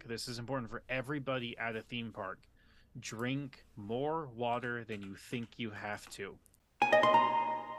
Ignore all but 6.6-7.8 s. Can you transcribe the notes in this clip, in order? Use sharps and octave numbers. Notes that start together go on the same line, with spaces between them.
G#5
D#5
C6
A#5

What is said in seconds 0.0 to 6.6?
this is important for everybody at a theme park. Drink more water than you think you have to.